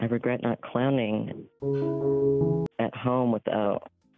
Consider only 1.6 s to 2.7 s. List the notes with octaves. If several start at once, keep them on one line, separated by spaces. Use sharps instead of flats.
C#3
E4
C#3
C#3
E3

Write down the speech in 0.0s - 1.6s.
regret not clowning